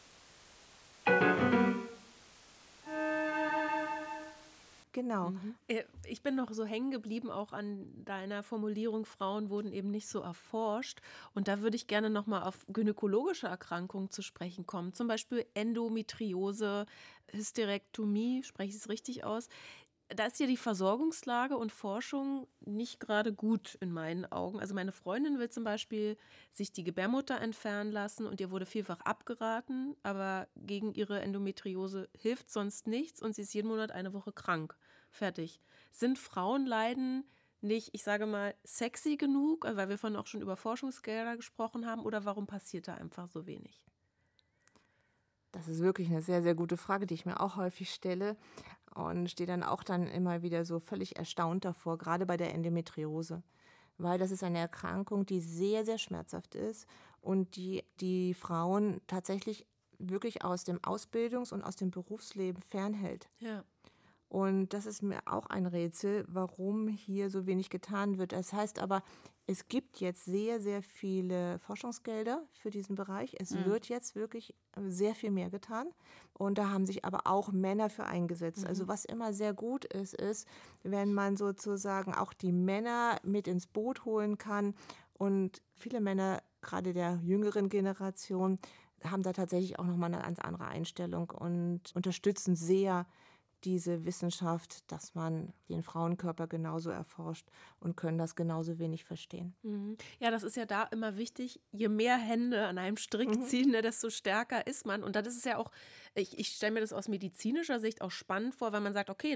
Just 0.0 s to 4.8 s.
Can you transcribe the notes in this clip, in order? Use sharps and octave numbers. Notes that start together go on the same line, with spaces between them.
F#3 B4 G#5
F3 F#3 G#3 D4 G#4 A4
G2 C3 B3
G3 A#3 B3
D#4 A5